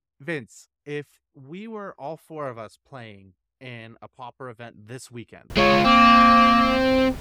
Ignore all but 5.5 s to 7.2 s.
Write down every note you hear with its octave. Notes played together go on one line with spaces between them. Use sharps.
G#3 F4 C#5
A#3 C4